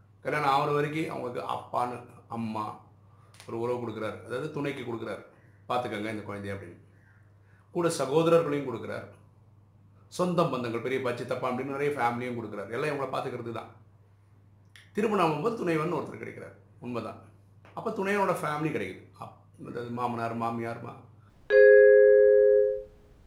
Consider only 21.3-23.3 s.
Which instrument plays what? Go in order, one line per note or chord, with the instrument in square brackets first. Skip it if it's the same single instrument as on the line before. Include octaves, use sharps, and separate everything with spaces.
[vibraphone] G#4 C5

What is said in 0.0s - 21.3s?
கல்யாணம் ஆகிற வரைக்கும் அவங்களுக்கு அப்பான்னு அம்மா ஒரு உறவு கொடுக்குறாரு. அதாவது துணைக்கு கொடுக்குறாரு. பார்த்துக்கங்க இந்த குழந்தைய அப்படின்னு. கூட சகோதரர்களையும் கொடுக்குறாரு. சொந்த பந்தங்கள் பெரிய பச்சை தப்பா அப்படின்னு நிறைய ஃபேமிலியும் கொடுக்குறாரு. எல்லாம் இவங்களை பார்த்துக்கிறது தான் திருமணம் ஆகும்போது துணைவன் ஒருத்தர் கிடைக்கிறார். உண்மைதான். அப்போ துணையோட ஃபேமிலி கிடைக்குது. அப் அதாவது மாமனார் மாமியார் மா